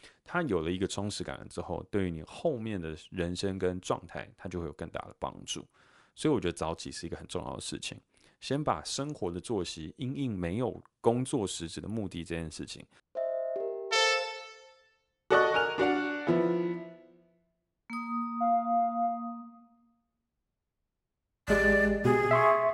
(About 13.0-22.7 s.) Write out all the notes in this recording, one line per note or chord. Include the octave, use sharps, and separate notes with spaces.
C5 D#5 E5
G4 A#4
A4 C5 F5
F#4 A4 D5 D#5 C#6 F#6
A#4 G#5 F6 F7
D4 F#4 D5 F#5
F3 B3 E4
A#3 D#6
F5
A1 G#3 G4 D5
B2 G4 G#4
E5 C6 C#6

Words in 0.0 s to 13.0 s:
它有了一个充实感了之后，对于你后面的人生跟状态，它就会有更大的帮助。所以我觉得早起是一个很重要的事情。先把生活的作息因应没有工作实质的目的这件事情，